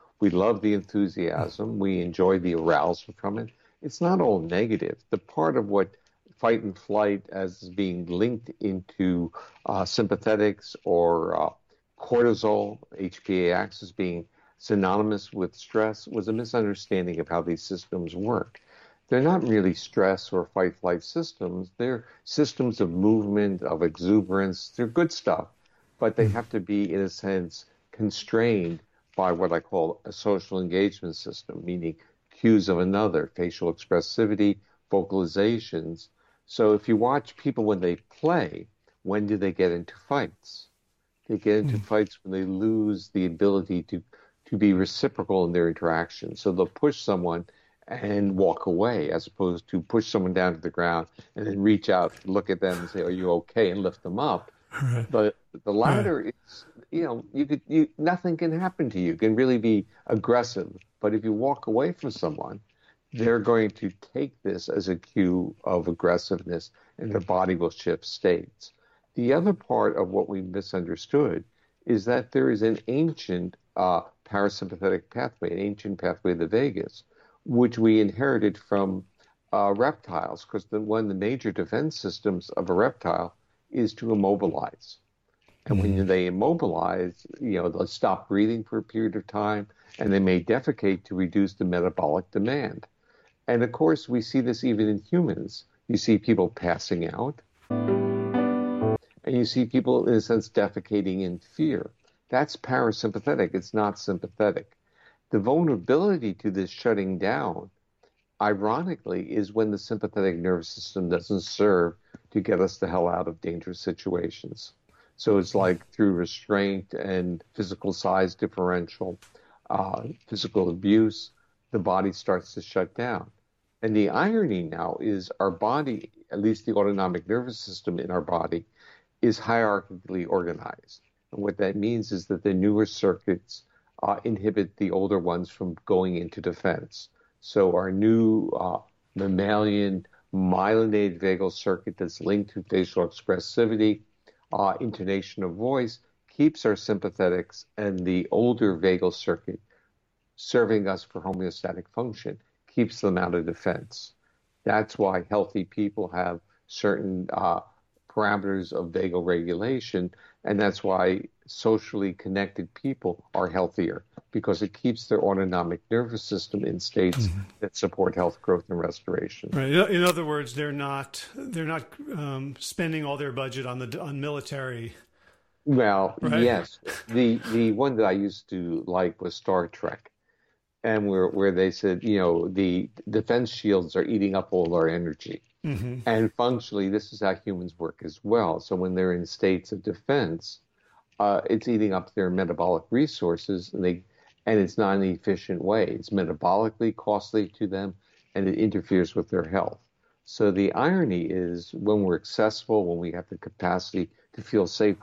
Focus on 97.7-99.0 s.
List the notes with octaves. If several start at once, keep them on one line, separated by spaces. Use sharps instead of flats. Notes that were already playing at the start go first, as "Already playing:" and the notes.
Already playing: A2 B3 D4
G3
B3 D4
A2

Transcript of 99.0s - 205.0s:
and you see people, in a sense, defecating in fear. That's parasympathetic. It's not sympathetic. The vulnerability to this shutting down, ironically, is when the sympathetic nervous system doesn't serve to get us the hell out of dangerous situations. So it's like through restraint and physical size differential, uh, physical abuse, the body starts to shut down. And the irony now is our body, at least the autonomic nervous system in our body, is hierarchically organized. And what that means is that the newer circuits uh, inhibit the older ones from going into defense. So our new uh, mammalian myelinated vagal circuit that's linked to facial expressivity, uh, intonation of voice, keeps our sympathetics and the older vagal circuit serving us for homeostatic function, keeps them out of defense. That's why healthy people have certain uh, parameters of vagal regulation, and that's why socially connected people are healthier because it keeps their autonomic nervous system in states that support health, growth, and restoration. Right. In other words, they're not they're not um, spending all their budget on the on military. Well, Right. yes. The the one that I used to like was Star Trek, and where where they said, you know, the defense shields are eating up all our energy, and functionally, this is how humans work as well. So when they're in states of defense, uh, it's eating up their metabolic resources, and they and it's not an efficient way. It's metabolically costly to them, and it interferes with their health. So the irony is when we're accessible, when we have the capacity to feel safe